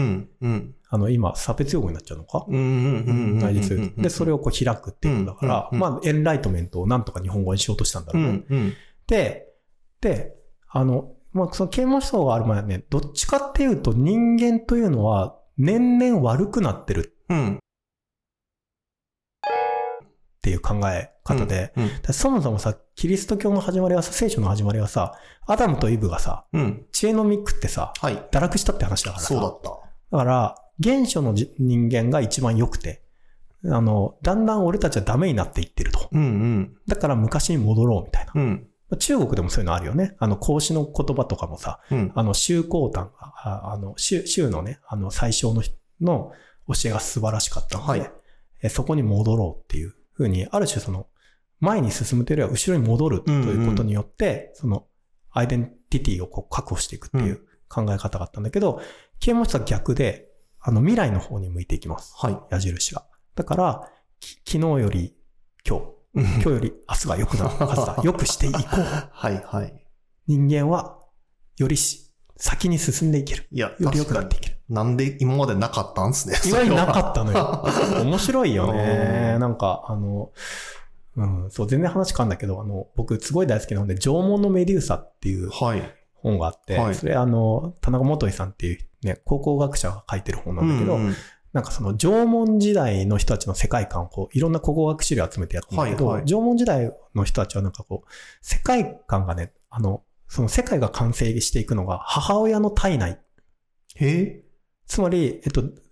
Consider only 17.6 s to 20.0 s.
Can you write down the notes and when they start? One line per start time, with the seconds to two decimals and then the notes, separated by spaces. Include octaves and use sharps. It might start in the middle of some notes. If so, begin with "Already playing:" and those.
19.44 G#5
19.47 D5
19.50 A#4
19.53 F#5
19.56 B4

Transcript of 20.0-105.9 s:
っていう考え方で、うん。だからそもそもさ、キリスト教の始まりはさ、聖書の始まりはさ、アダムとイブがさ、うん。知恵の実食ってさ、はい。堕落したって話だからさ。そうだった。だから、原初のじ人間が一番良くて、あの、だんだん俺たちはダメになっていってると。うん。うん。だから昔に戻ろうみたいな。うん。まあ中国でもそういうのあるよね。あの、孔子の言葉とかもさ、うん。あの、宗公丹が、ああの、宗、宗のね、あの、最小の人の教えが素晴らしかったので、はいえそこに戻ろうっていうふうに、ある種その、前に進むというよりは後ろに戻るということによって、その、アイデンティティをこう確保していくっていう考え方があったんだけど、啓蒙は逆で、あの、未来の方に向いていきます。はい。矢印が。だから、き昨日より今日、今日より明日が良くなるはずだ。良くしていこう。はい。はい。人間は、よりし、先に進んでいける。いや、より良くなっていける。なんで今までなかったんすね。意外になかっったのよ。面白いよね。うんなんか、あの、うん、そう、全然話変わんだけど、あの、僕すごい大好きなので、縄文のメデューサっていうはい。本があって、はい。それあの、田中元井さんっていうね、考古学者が書いてる本なんだけど、うんうんなんかその縄文時代の人たちの世界観をこう、いろんな考古学資料集めてやってるんだけど、はいはい。縄文時代の人たちはなんかこう、世界観がね、あの、その世界が完成していくのが母親の体内。え。つまり、えっと、